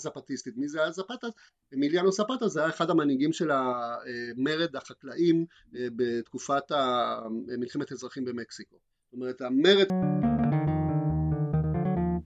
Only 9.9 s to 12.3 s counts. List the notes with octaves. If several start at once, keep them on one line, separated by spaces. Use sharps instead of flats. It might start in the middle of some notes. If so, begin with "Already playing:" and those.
Already playing: F#3
D3
D2 A#3
A#3
D3
D#3
F2 D#3
D3
D#2
D3
D#2 D#3
D#3
D3 F3
F#3
D#2 F3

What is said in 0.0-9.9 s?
ספטיסטית. מי זה היה ספטה? אמיליאנו ספטה זה היה אחד המנהיגים של המרד החקלאים אה, בתקופת מלחמת אזרחים במקסיקו. זאת אומרת המרד